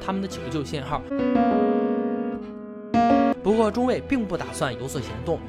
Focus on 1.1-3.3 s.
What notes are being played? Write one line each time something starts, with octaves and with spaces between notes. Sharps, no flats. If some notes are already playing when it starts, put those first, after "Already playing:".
Already playing: C#4
B3
A#3
G#3
A#3
C#4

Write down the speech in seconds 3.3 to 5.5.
不过中尉并不打算有所行动。